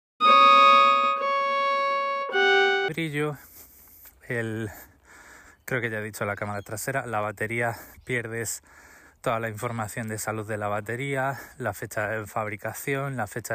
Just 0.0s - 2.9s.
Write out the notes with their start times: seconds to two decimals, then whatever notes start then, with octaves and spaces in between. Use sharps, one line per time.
0.21 C#5 D#6
1.19 C#5
2.31 G4 F#5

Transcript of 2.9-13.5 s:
brillo, el creo que ya he dicho la cámara trasera, la batería pierdes toda la información de salud de la batería, la fecha de fabricación, la fecha